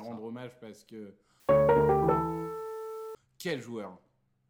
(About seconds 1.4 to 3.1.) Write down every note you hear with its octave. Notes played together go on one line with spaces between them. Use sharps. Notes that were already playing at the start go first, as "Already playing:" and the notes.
D2 C#5
A#4
D2
G4
E3
A4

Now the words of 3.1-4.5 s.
quel joueur.